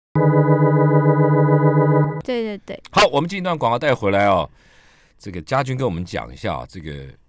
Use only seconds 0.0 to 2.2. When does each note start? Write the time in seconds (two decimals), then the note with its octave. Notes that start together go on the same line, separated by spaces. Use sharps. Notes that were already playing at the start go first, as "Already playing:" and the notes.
0.16 D3 D#3 G#4 B4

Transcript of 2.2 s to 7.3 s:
对对对，好，我们进一段广告带回来哦。这个家军跟我们讲一下，这个